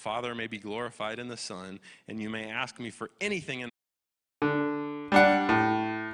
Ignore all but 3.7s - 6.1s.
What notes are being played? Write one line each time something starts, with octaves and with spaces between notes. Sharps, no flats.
D3
G3 D4 F#5
A2